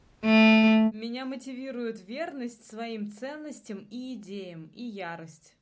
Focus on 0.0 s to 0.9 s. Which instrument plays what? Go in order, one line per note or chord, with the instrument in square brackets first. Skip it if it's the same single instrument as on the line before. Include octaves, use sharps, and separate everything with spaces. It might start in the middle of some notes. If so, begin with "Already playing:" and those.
[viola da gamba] A3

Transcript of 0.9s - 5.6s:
Меня мотивирует верность своим ценностям и идеям, и ярость.